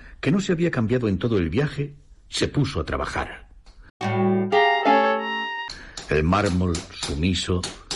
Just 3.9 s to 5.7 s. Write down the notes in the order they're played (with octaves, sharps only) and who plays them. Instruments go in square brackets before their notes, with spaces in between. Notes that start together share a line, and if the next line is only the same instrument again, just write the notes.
[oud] A2 G3 F#4
[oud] G4 [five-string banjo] G#4 [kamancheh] F5 A#5
[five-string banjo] A3 C#4 F5 [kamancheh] A4 C#5
[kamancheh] A#5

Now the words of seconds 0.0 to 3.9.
que no se había cambiado en todo el viaje, se puso a trabajar.